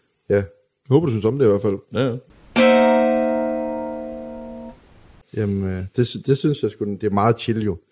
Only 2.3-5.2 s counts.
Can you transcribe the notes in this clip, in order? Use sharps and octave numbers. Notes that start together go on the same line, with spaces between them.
A#3 D#4 C5 E5 F#5